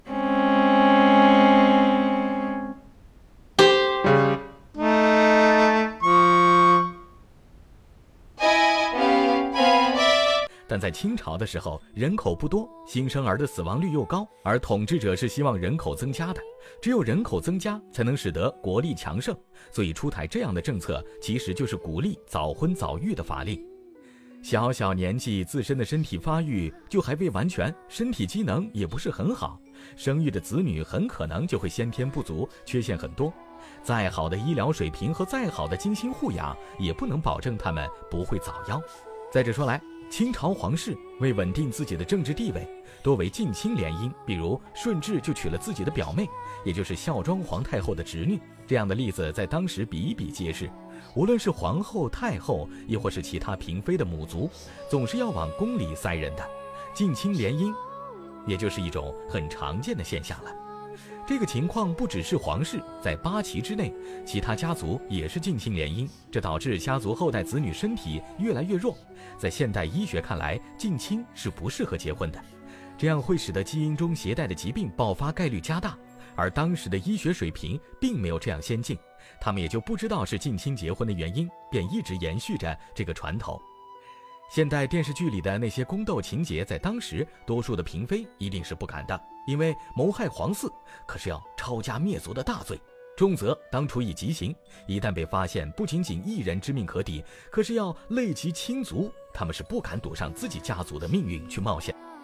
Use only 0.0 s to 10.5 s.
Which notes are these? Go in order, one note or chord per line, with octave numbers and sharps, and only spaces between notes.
G#3 C4 C#4
G4 C5
C#3 G3
A3 D#4
F3 C#6
E4 D#5 G#5
B3 C#4 G4 F5
B3 C4 F5 G#5 B5
D5 E5 D6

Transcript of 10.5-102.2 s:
但在清朝的时候人口不多，新生儿的死亡率又高，而统治者是希望人口增加的，只有人口增加才能使得国力强盛，所以出台这样的政策，其实就是鼓励早婚早育的法令。小小年纪，自身的身体发育就还未完全，身体机能也不是很好，生育的子女很可能就会先天不足，缺陷很多。再好的医疗水平和再好的精心护养，也不能保证他们不会早夭。再者说来，清朝皇室为稳定自己的政治地位，多为近亲联姻，比如顺治就娶了自己的表妹，也就是孝庄皇太后的侄女。这样的例子在当时比比皆是。无论是皇后、太后，亦或是其他嫔妃的母族，总是要往宫里塞人的，近亲联姻，也就是一种很常见的现象了。这个情况不只是皇室，在八旗之内，其他家族也是近亲联姻，这导致家族后代子女身体越来越弱。在现代医学看来，近亲是不适合结婚的，这样会使得基因中携带的疾病爆发概率加大。而当时的医学水平并没有这样先进，他们也就不知道是近亲结婚的原因，便一直延续着这个传统。现代电视剧里的那些宫斗情节，在当时多数的嫔妃一定是不敢的，因为谋害皇嗣可是要抄家灭族的大罪，重则当处以极刑。一旦被发现，不仅仅一人之命可抵，可是要累及亲族，他们是不敢赌上自己家族的命运去冒险。